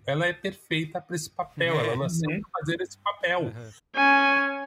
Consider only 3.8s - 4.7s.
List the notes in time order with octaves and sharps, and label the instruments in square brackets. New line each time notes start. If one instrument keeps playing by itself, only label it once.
[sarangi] C#4 [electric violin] G#5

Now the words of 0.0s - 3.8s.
Ela é perfeita para esse papel. Ela nasceu uhum. para fazer esse papel, uhum.